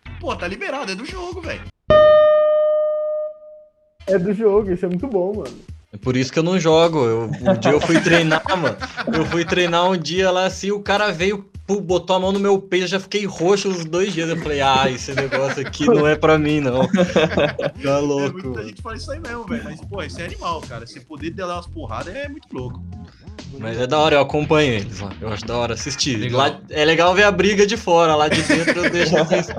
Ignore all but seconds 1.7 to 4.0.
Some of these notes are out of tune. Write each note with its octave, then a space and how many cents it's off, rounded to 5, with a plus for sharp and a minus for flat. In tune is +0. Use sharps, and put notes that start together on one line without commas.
D#5 -35